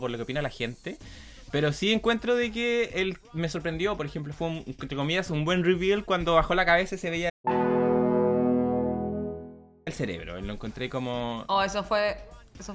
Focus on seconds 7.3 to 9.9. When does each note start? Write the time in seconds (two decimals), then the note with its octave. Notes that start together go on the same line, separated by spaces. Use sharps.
7.47 E2 B2 G#3 B3 A5